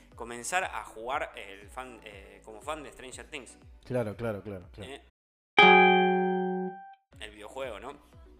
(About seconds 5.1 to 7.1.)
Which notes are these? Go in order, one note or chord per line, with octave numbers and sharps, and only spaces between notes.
F#3 G#4 G5